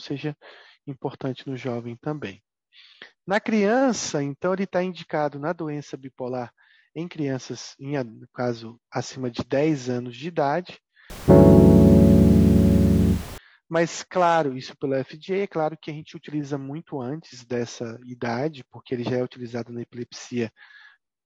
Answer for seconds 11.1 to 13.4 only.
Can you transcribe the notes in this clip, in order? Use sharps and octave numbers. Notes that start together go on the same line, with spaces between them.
D2 G2 E3 F#3 A3 C#4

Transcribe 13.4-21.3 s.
mas, claro, isso pelo FDA, é claro que a gente utiliza muito antes dessa idade, porque ele já é utilizado na epilepsia